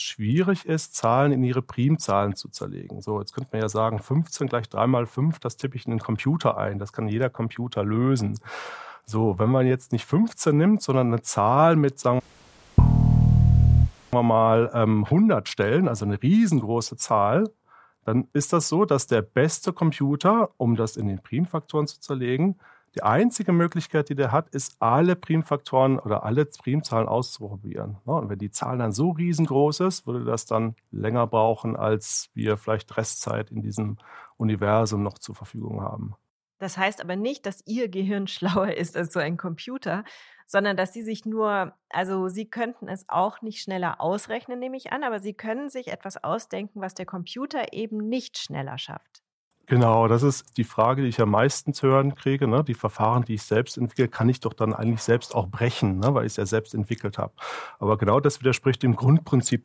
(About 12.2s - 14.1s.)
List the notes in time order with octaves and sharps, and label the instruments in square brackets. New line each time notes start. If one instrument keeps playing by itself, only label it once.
[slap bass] D#1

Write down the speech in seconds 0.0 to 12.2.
schwierig ist, Zahlen in ihre Primzahlen zu zerlegen. So, jetzt könnte man ja sagen, 15 gleich 3 mal 5, das tippe ich in den Computer ein. Das kann jeder Computer lösen. So, wenn man jetzt nicht 15 nimmt, sondern eine Zahl mit, sagen